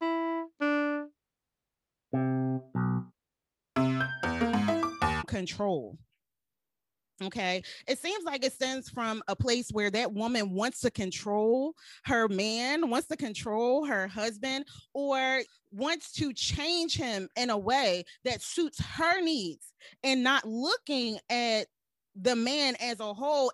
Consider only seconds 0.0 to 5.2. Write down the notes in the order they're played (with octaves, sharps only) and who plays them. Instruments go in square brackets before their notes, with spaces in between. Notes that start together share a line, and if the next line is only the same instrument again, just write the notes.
[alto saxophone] E4
D4
[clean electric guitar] C3
B1
[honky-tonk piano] C3
G6
E2
A#3
G#2
E4
D6
D#2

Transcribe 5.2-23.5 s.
control Okay. It seems like it stems from a place where that woman wants to control her man, wants to control her husband, or wants to change him in a way that suits her needs and not looking at the man as a whole